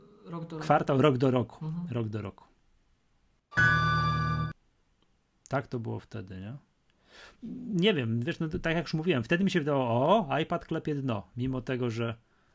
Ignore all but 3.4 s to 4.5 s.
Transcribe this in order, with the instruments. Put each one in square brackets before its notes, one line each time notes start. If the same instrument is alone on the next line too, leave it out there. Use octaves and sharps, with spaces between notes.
[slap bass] D#2 A#2 E3 [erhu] D6 [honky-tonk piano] F#6 G#6